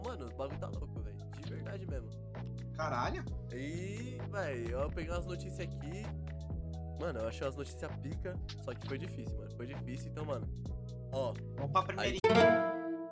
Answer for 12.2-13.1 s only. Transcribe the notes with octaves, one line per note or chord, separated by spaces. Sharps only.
A4
A3
A#3
E4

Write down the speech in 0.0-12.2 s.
Mano, o bagulho tá louco, velho. De verdade mesmo. Caralho. E, velho, eu peguei umas notícias aqui. Mano, eu achei as notícias pica. Só que foi difícil, mano. Foi difícil, então, mano. Ó, Vamos pra a primeirinha.